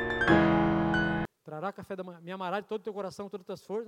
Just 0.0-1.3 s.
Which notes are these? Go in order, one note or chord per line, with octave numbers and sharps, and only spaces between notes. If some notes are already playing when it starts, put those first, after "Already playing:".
Already playing: B1 A#2 F#3 A#3 A6
A6
G6
E2 C#3 E3 G#3 G#6
F#6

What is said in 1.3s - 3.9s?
trará café da manhã, me amará de todo o teu coração, todas as tuas forças.